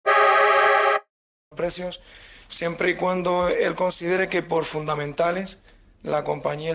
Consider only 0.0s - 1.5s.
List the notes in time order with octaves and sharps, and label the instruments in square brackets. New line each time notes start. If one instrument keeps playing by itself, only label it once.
[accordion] G4 G#4 C#5 D#5 E5 G5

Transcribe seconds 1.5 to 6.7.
precios, siempre y cuando él considere que por fundamentales la compañía